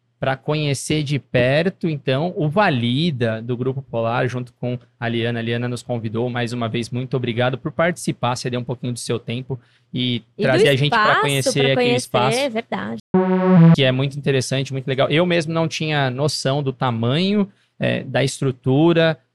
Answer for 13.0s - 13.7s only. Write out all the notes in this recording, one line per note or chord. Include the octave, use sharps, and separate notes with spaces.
F#3
E3